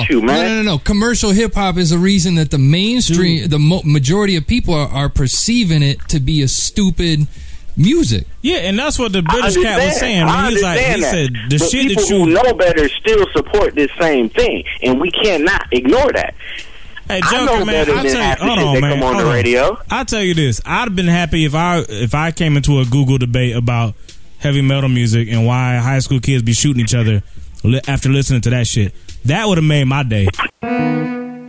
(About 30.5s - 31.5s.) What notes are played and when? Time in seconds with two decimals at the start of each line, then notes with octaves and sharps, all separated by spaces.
30.63 A#3 B3
30.79 D#3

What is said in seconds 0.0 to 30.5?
issue, man. No, no, no, no. Commercial hip hop is the reason that the mainstream, the mo- majority of people are, are perceiving it to be a stupid music. Yeah, and that's what the British cat was saying. I When he's like, he understand said the but shit people that you who know better still support this same thing, and we cannot ignore that. Hey, I Joker, man, than tell you, hold on, man. come on hold the radio. I'll tell you this: I'd have been happy if I if I came into a Google debate about heavy metal music and why high school kids be shooting each other li- after listening to that shit. That would have made my day.